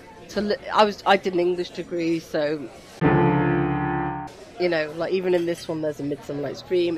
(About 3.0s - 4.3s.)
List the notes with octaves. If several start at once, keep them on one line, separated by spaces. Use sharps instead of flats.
C#2 D3 F3